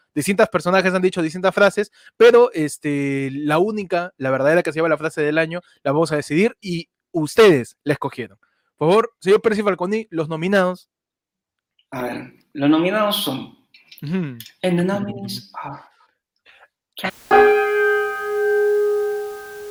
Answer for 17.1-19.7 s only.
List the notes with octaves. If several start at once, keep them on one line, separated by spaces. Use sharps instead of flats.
G#4 G5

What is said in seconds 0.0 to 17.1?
Distintos personajes han dicho distintas frases, pero este, la única, la verdadera que se llama la frase del año, la vamos a decidir y ustedes la escogieron. Por favor, señor Percy Falconi, los nominados. A ver, los nominados son. Ujú. And the nominees are.